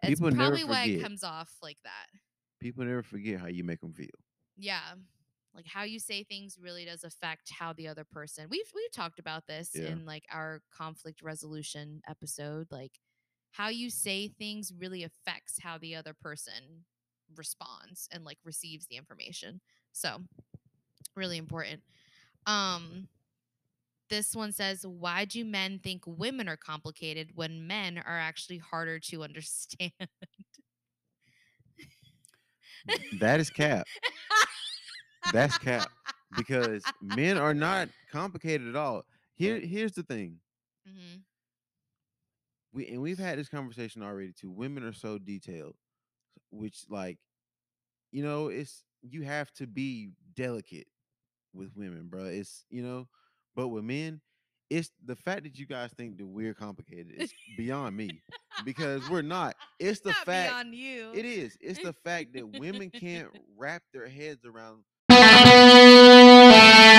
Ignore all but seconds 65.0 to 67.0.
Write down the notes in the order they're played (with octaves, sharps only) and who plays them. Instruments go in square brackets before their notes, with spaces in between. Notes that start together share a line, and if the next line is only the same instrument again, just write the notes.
[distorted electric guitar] B3
A3
B3
B3
A3